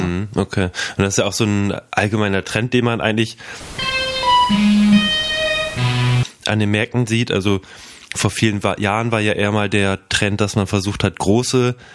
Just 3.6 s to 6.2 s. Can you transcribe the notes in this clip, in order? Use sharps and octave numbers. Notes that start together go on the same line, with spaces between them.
C5
B5
G#3
D#5
B2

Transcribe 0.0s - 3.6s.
Mhm, okay. Und das ist ja auch so ein allgemeiner Trend, den man eigentlich